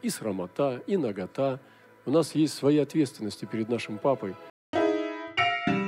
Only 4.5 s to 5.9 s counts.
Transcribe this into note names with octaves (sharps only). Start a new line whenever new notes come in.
D#4 E4 G#4
F5 E6 A#6 C#7 D7 F7
G3 E7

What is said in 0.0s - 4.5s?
и срамота, и нагота, У нас есть свои ответственности перед нашим папой.